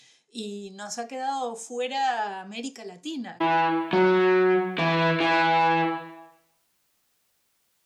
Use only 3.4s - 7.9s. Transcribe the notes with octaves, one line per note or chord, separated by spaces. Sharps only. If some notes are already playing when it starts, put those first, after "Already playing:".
Already playing: E3
F#3
E3
E3